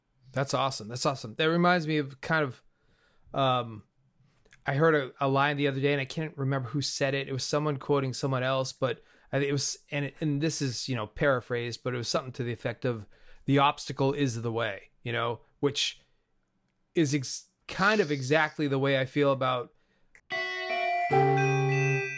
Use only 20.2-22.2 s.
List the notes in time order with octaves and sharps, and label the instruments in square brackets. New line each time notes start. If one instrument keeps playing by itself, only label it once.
[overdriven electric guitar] F#4 [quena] E5 [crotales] B6
[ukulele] E5 [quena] F5 [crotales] D7
[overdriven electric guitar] C#3 [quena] G4 [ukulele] A4 G5
[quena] G4 [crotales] G6 D#7
[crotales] B6 E7